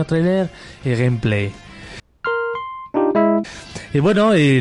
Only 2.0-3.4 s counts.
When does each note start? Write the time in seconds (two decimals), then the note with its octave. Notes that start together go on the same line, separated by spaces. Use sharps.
2.25 A#4 C6 F6
2.55 C6
2.94 D4 D#4 F4 G4
3.15 G#3 E4 E5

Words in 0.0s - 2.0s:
tráiler y gameplay.